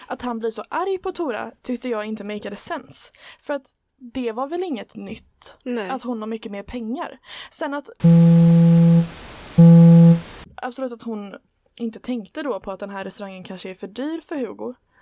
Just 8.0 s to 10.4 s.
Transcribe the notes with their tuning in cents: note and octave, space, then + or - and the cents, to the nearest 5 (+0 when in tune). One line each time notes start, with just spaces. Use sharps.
E3 +30
E3 +30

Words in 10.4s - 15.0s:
absolut att hon inte tänkte då på att den här restaurangen kanske är för dyr för Hugo.